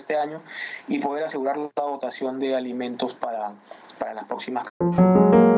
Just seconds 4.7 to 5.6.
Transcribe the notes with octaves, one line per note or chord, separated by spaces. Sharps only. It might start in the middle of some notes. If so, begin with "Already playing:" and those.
F3
F#3
G#3
A#3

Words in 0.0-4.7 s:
este año y poder asegurar la dotación de alimentos para, para las próximas